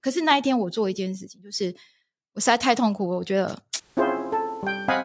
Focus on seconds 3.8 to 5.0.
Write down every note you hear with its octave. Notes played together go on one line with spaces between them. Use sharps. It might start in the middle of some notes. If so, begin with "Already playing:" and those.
C4 C#4 E4 F4 G#4 C5
A4
G3 G5
C4 D#5 F5 F#5 G#5 B5